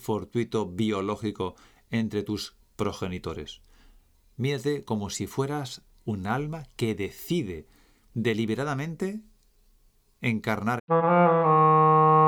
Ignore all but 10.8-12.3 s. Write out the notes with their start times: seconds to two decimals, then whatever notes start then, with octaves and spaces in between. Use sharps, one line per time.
10.90 E3
11.02 E3
11.08 F3
11.27 E3
11.45 D#3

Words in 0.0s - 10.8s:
fortuito biológico entre tus progenitores. Mírate como si fueras un alma que decide deliberadamente encarnar